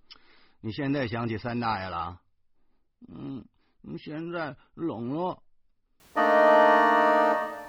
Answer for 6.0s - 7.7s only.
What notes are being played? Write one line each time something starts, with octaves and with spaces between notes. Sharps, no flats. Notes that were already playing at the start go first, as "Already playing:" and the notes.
A3 A#3 D4 D#4 D5 D#5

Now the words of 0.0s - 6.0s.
你现在想起三大爷了？嗯，现在冷了。